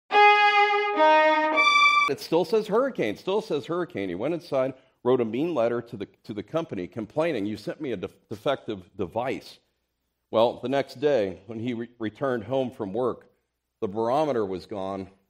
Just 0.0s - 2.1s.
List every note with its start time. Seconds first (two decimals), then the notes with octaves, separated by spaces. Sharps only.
0.11 G#4
0.96 D#4
1.56 D6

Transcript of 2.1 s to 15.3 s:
It still says hurricane. Still says hurricane. He went inside, wrote a mean letter to the, to the company complaining, You sent me a defective device. Well, the next day, when he re- returned home from work, the barometer was gone,